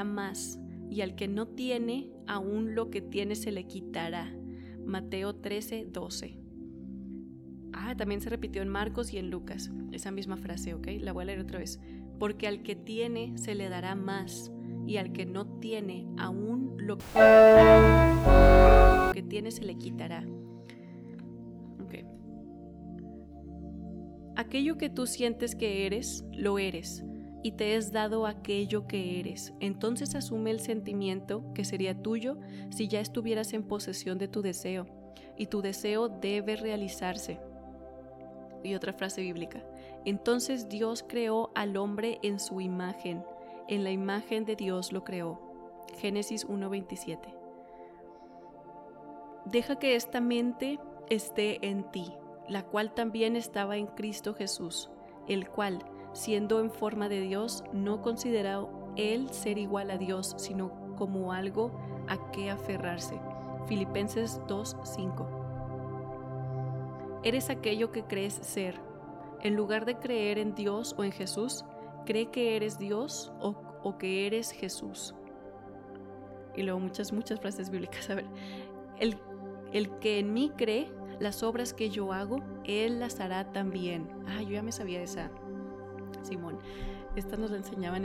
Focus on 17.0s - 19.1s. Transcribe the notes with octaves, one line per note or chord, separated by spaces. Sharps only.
A3 C#5 E5 G5
C2 E4 E5 B5
F#1 C#3 F#4
A4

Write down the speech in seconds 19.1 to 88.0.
que tiene se le quitará. Aquello que tú sientes que eres, lo eres, y te es dado aquello que eres. Entonces asume el sentimiento que sería tuyo si ya estuvieras en posesión de tu deseo, y tu deseo debe realizarse. Y otra frase bíblica. Entonces Dios creó al hombre en su imagen, en la imagen de Dios lo creó. Génesis 1.27. Deja que esta mente esté en ti, la cual también estaba en Cristo Jesús, el cual, siendo en forma de Dios, no consideró él ser igual a Dios, sino como algo a que aferrarse. Filipenses 2.5. Eres aquello que crees ser. En lugar de creer en Dios o en Jesús, cree que eres Dios o, que eres Jesús y luego muchas, muchas frases bíblicas. A ver, el, el que en mí cree, las obras que yo hago, él las hará también. Ah, yo ya me sabía esa, Simón. Esta nos la enseñaban